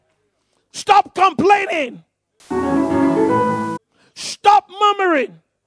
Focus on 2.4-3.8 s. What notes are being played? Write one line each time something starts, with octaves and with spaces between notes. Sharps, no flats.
E2 F#4
C#4
E3
E4
F#2 C#4
E4
E3
A4
A2 B4
E3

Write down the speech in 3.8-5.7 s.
Stop murmuring.